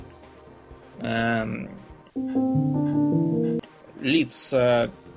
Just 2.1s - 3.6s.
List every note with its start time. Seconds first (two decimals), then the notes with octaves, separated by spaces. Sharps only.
2.16 C4
2.35 C4
2.55 D3
2.74 D4
2.93 D4
3.12 E3
3.32 A#3